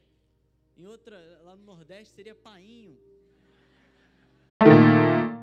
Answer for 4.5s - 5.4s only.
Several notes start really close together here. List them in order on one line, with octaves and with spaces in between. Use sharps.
A3 D#3 A#2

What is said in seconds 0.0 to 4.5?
Em outra, lá no Nordeste seria painho.